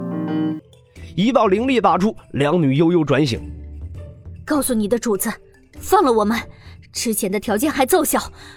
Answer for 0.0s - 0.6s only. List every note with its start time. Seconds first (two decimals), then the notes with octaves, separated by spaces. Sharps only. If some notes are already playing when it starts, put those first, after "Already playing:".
Already playing: A#2 F3 C4 G4 D5
0.11 D#3
0.28 D#3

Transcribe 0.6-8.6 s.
一道灵力打出，两女悠悠转醒。告诉你的主子，放了我们，之前的条件还奏效，